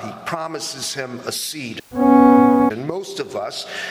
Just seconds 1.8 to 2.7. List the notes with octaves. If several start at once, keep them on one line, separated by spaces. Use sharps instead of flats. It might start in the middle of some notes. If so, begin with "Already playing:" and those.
B3 C#4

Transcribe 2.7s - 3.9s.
And most of us,